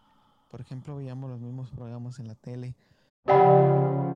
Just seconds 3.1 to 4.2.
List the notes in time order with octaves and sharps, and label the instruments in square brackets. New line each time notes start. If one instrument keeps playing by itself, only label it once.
[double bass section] C#3 F3 [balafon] G4 D5 G5 [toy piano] D#5 F#5 B5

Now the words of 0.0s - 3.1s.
Por ejemplo, veíamos los mismos programas en la tele,